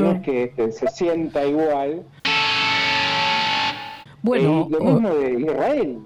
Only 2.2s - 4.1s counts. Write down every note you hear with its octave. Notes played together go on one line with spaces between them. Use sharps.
C#4 A4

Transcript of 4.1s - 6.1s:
Bueno, eh, lo mismo de Israel.